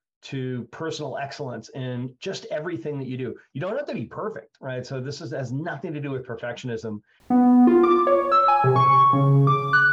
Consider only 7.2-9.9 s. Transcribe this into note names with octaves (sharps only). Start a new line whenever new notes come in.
B3
F4
D6
C#5
E6
G#5
C3
C#6
C#3
D6
F#6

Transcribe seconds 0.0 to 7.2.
to personal excellence in just everything that you do. You don't have to be perfect, right? So this is, has nothing to do with perfectionism.